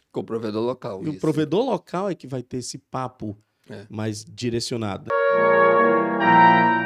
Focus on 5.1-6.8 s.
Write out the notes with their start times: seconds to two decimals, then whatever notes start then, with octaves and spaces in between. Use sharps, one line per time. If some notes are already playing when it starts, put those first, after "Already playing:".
Already playing: A#4 C#5
5.30 A#2 F3 G#3
5.75 E3 G3 A#3 E4
6.19 A#2 F3 A#3 E4 G5 A#5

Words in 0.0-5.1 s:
Com o provedor local. E isso. o provedor local é que vai ter esse papo é. mais direcionado.